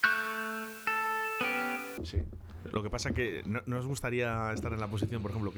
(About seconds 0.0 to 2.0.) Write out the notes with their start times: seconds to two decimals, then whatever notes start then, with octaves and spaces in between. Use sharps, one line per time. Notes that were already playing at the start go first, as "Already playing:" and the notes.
0.04 A3 C#6 F#6 G6
0.87 A4
1.41 B3 C#4 G4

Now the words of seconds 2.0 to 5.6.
Sí. Lo que pasa que no, no os gustaría estar en la posición, por ejemplo, que